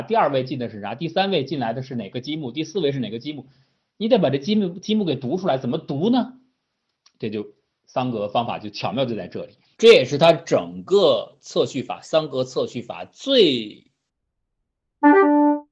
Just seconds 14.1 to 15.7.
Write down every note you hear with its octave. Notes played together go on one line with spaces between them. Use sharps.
D4
G4
D4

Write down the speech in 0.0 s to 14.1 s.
第二位进的是啥？第三位进来的是哪个积木？第四位是哪个积木？你得把这积木积木给读出来。怎么读呢？这就桑格方法就巧妙就在这里，这也是他整个测序法桑格测序法最